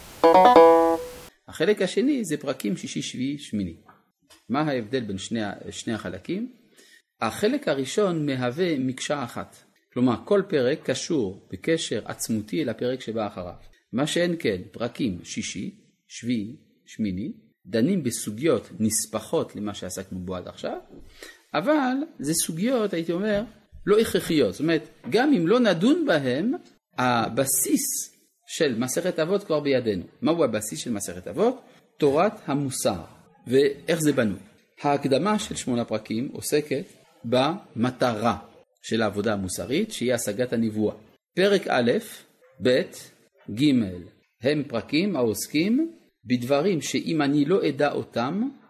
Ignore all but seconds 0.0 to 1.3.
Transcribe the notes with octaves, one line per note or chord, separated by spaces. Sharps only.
E3
F#3
B3
E3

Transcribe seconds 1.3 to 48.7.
החלק השני זה פרקים שישי, שביעי, שמיני. מה ההבדל בין שני, שני החלקים? החלק הראשון מהווה מקשה אחת. כלומר, כל פרק קשור בקשר עצמותי אל הפרק שבא אחריו. מה שאין כן, פרקים שישי, שביעי, שמיני, דנים בסוגיות נספחות למה שעסקנו בו עד עכשיו, אבל זה סוגיות, הייתי אומר, לא הכרחיות. זאת אומרת, גם אם לא נדון בהם, הבסיס של מסכת אבות כבר בידינו. מהו הבסיס של מסכת אבות? תורת המוסר, ואיך זה בנוי. ההקדמה של שמונה פרקים עוסקת במטרה של העבודה המוסרית, שהיא השגת הנבואה. פרק א', ב', ג', הם פרקים העוסקים בדברים שאם אני לא אדע אותם,